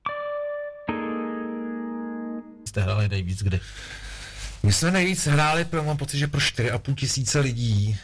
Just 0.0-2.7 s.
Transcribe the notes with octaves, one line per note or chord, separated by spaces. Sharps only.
D5 D6
G#3 A#3 D#4 G#4 A4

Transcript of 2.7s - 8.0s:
jste hráli nejvíc kdy? My jsme nejvíc hráli, pro, mám pocit, že pro 4,5 tisíce lidí.